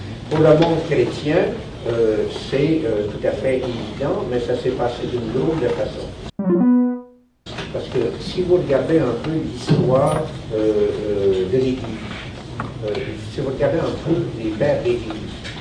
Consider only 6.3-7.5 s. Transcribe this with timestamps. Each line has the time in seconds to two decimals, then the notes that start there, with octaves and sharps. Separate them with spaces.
6.39 G3
6.44 F#3
6.50 F4
6.55 F#3
6.60 B3